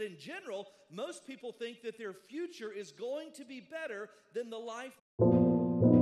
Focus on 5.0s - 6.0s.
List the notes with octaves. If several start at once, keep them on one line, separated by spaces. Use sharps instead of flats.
A#2 F3 B3
A#2 F3 B3 D#4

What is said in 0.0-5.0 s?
in general, most people think that their future is going to be better than the life